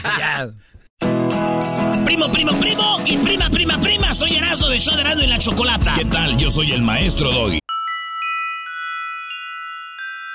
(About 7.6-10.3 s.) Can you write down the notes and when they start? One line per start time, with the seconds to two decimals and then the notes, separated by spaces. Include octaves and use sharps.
7.69 E6
7.88 B6
8.22 D#7
8.66 F#6
9.30 F7
9.99 G6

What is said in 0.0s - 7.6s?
ya. Primo, primo, primo y prima, prima, prima. Soy Erasmo de show de Erasmo y la Chocolata. ¿Qué tal? Yo soy el maestro Doggy.